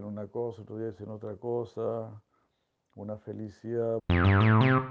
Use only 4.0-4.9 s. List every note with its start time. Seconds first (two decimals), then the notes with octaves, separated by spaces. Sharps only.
4.09 F2
4.24 G2
4.40 A2
4.61 C3